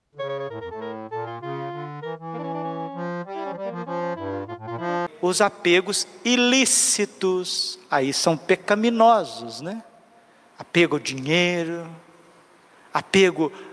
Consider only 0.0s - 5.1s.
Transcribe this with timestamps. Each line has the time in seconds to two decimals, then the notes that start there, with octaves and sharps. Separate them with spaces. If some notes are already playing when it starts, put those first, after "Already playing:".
0.15 D3
0.19 C#3 C#5
0.29 C#5
0.40 C#5
0.50 A2 A#4
0.60 F2 A#4
0.70 A2 A4
0.81 A#4
1.11 A#2 A4
1.26 F4
1.42 C#3 F4
1.72 D3
2.02 E3 A#4
2.19 E3
2.33 A#3
2.38 D4
2.43 C#4
2.54 D4
2.64 C#4
2.94 F3
3.25 G3
3.35 E4
3.46 C#4
3.51 F3
3.55 G3
3.65 A#3
3.71 F3
3.76 A#3
3.86 F3 C#4
4.01 C#4
4.16 G2 E4
4.32 F4
4.47 A2 F4
4.57 A2
4.67 A#2 F4
4.78 F3 E4
4.88 D4